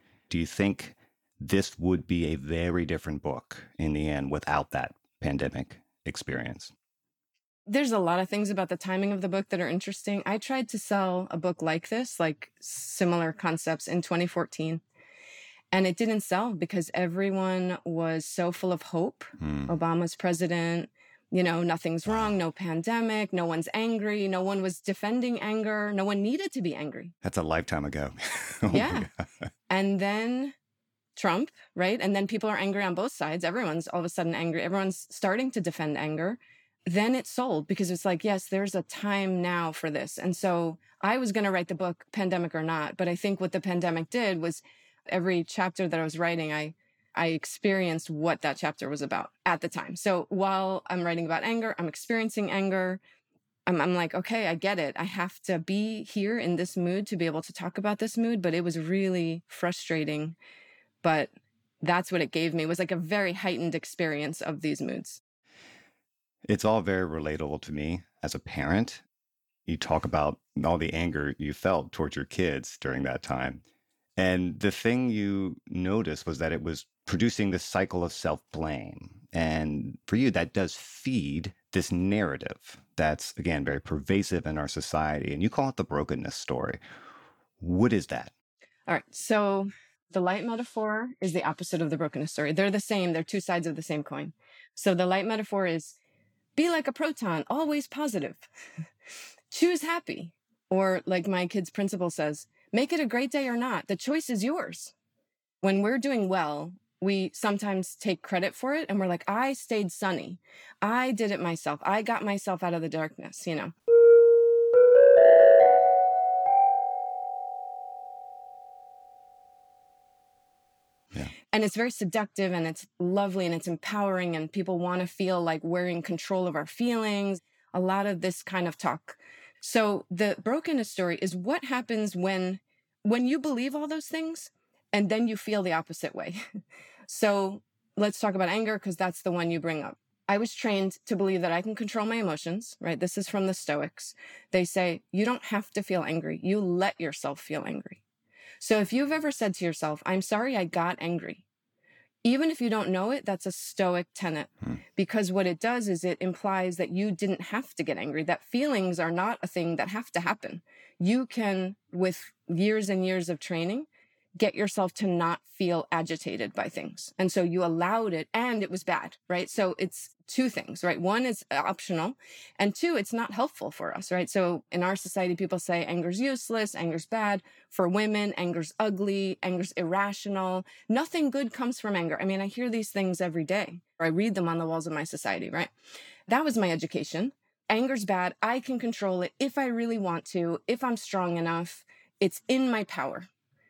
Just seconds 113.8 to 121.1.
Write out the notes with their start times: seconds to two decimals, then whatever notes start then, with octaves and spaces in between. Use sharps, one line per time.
113.88 A#4
114.74 B4
114.95 C#5
115.17 E5
115.39 C#5
115.60 F#5
116.46 G5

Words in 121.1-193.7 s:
Yeah. And it's very seductive and it's lovely and it's empowering and people want to feel like we're in control of our feelings. A lot of this kind of talk. So the brokenness story is what happens when, when you believe all those things and then you feel the opposite way. so let's talk about anger because that's the one you bring up. I was trained to believe that I can control my emotions, right? This is from the Stoics. They say you don't have to feel angry. You let yourself feel angry. So if you've ever said to yourself, I'm sorry I got angry, even if you don't know it, that's a Stoic tenet hmm. because what it does is it implies that you didn't have to get angry, that feelings are not a thing that have to happen. You can, with years and years of training, get yourself to not feel agitated by things. And so you allowed it and it was bad, right? So it's two things, right? One is optional and two, it's not helpful for us, right? So in our society, people say anger's useless, anger's bad. For women, anger's ugly, anger's irrational. Nothing good comes from anger. I mean, I hear these things every day or I read them on the walls of my society, right? That was my education. Anger's bad. I can control it if I really want to, if I'm strong enough. It's in my power.